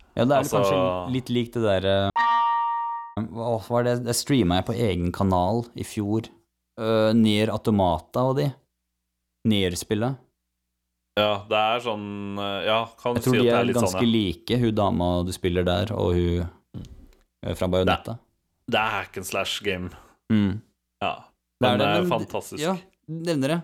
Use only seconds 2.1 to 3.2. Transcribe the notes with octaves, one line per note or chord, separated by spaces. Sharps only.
A#5 D6 A#6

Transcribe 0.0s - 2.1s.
Ja det er Altså- kanskje litt likt det derre